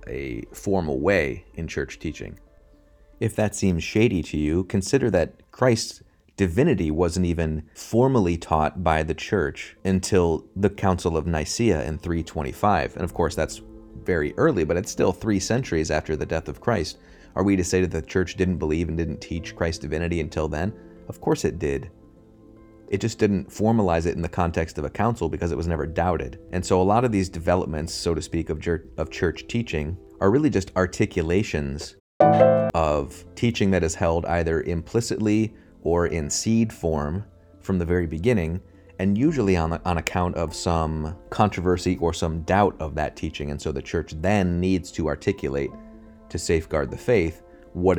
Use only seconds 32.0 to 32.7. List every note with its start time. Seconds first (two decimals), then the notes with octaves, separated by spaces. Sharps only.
32.20 A2 E3 D5 F#5
32.40 C5 E5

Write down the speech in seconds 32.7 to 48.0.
of teaching that is held either implicitly or in seed form from the very beginning, and usually on, on account of some controversy or some doubt of that teaching. And so the church then needs to articulate to safeguard the faith what